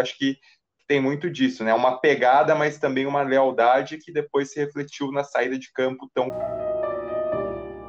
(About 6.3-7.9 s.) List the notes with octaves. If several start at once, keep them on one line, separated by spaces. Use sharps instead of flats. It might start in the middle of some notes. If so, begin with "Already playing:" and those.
Already playing: B1 A#2 F#3 D#5
E5
D#5
D5
D#5
C2 A#2 G3 D5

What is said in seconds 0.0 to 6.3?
acho que tem muito disso, né? Uma pegada, mas também uma lealdade que depois se refletiu na saída de campo tão